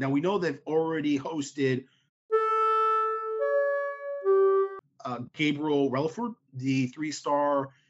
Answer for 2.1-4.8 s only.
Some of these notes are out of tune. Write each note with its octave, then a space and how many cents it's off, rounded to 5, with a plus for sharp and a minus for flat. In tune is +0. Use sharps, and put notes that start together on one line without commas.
A4 +0
C#5 +35
G4 -15